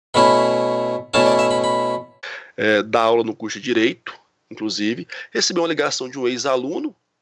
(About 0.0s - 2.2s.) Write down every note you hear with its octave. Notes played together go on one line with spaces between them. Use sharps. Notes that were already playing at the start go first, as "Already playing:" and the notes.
B2 A3 C#4 E4 B5
B2 A3 C#4 E4 A5
D5
E5
B5
B5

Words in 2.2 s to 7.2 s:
é, dá aula no curso de Direito, inclusive, recebeu uma ligação de um ex-aluno,